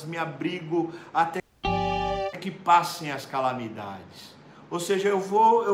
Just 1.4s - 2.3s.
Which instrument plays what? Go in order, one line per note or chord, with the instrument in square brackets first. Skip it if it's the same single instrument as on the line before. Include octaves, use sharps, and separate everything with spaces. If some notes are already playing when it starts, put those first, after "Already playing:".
[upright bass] G1 F3 [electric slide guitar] G4 [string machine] D5 [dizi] G#5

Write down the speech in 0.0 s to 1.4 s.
me abrigo até